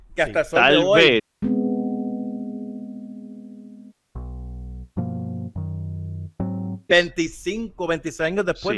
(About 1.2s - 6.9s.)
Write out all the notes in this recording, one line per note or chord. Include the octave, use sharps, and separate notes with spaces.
G#3 B3 C4
B1
G2 B2 F3 A#3
F#2 D#3
G#2 F#3 C4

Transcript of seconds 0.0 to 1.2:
Que Sí. hasta el sol de hoy, vez.